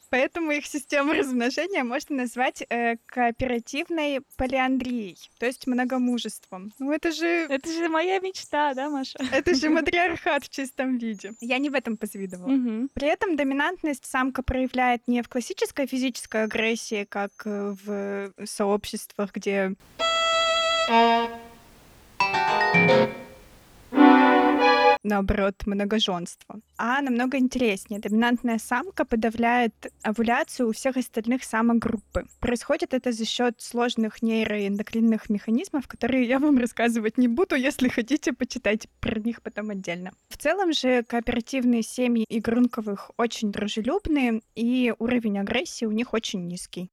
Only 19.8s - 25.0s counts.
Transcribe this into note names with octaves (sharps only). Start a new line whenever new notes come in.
E5
A#3
G3 B5
F#4 G4 A5
G#3 A#3 B3
A#6
G#2 C#3 F3 D7
A2 F#3 A#3 B3 E4 C5
C4 D4 F#4 B4
B4 D5 G#5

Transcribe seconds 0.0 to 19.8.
Поэтому их систему размножения можно назвать э, кооперативной полиандрией, то есть многомужеством. Ну это же, Это же моя мечта, да, Маша? это же матриархат в чистом виде. Я не в этом позавидовала. Мгм. При этом доминантность самка проявляет не в классической физической агрессии, как э, в сообществах, где,